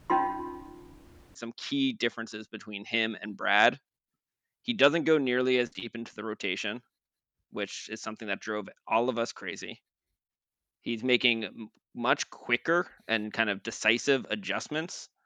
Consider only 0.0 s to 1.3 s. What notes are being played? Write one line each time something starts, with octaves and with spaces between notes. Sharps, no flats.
C#4 D#4 F4 C6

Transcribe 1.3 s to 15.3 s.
some key differences between him and Brad. He doesn't go nearly as deep into the rotation, which is something that drove all of us crazy. He's making much quicker and kind of decisive adjustments